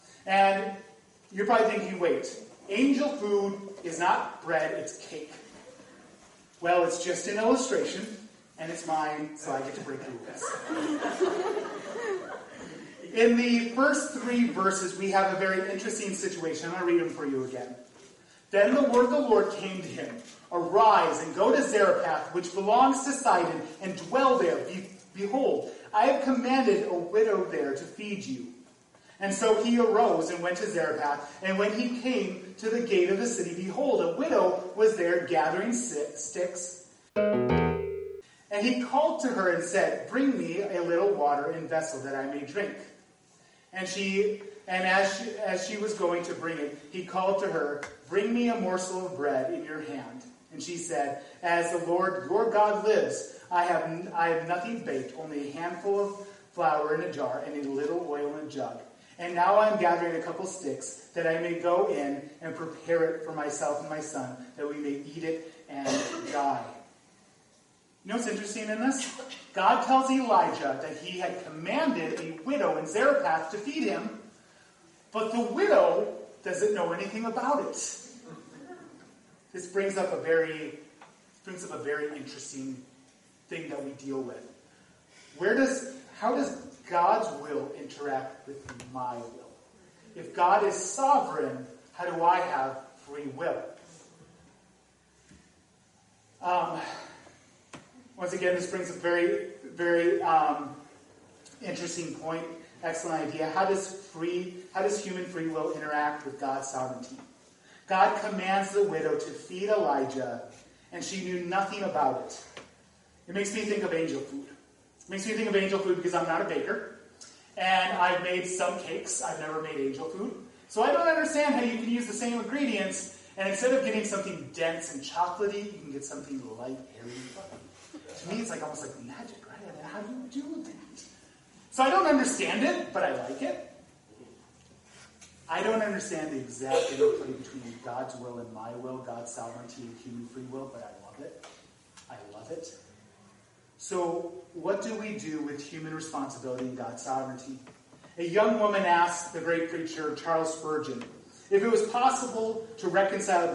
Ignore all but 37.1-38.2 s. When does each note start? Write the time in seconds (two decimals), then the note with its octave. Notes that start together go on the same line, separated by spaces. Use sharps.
37.16 G#3 A4 B4
37.33 B2
37.49 E2 G#4 A#4
37.57 G4 A4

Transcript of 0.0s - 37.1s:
And you're probably thinking, wait, angel food is not bread, it's cake. Well, it's just an illustration, and it's mine, so I get to break the rules. In the first three verses, we have a very interesting situation. I'm going to read them for you again. Then the word of the Lord came to him Arise and go to Zarephath, which belongs to Sidon, and dwell there. Be- behold, I have commanded a widow there to feed you. And so he arose and went to Zarephath. And when he came to the gate of the city, behold, a widow was there gathering sticks.